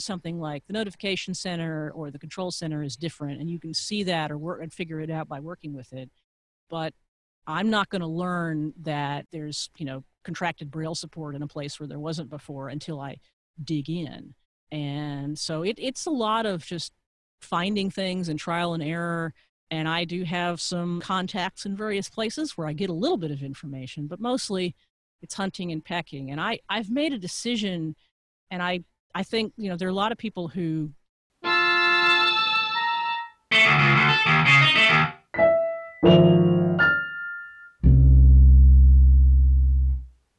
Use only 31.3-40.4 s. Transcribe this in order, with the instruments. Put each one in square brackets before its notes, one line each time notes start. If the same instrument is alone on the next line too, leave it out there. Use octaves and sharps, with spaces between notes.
[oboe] F4 [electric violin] A5 E6
[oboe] A#5
[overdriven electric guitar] A3
D2
C#2
D2
A4
D#2
C#3
D#4
A3
D#2
[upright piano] E5 B6
G#1 F3 A#4 E5 F7
F6 A6
[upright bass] C2 C#4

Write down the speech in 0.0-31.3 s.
something like the notification center or the control center is different, and you can see that or work and figure it out by working with it. But I'm not going to learn that there's you know contracted braille support in a place where there wasn't before until I dig in. And so it, it's a lot of just finding things and trial and error. And I do have some contacts in various places where I get a little bit of information, but mostly it's hunting and pecking. And I, I've made a decision, and I, I think, you know, there are a lot of people who